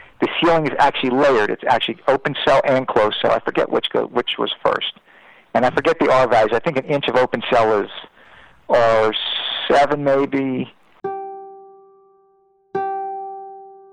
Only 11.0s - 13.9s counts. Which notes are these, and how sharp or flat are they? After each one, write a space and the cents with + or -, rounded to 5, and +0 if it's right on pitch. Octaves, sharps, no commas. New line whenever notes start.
G4 -10
G4 -10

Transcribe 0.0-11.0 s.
The ceiling is actually layered. It's actually open cell and closed cell. I forget which go, which was first, and I forget the R values. I think an inch of open cell is or R7 maybe,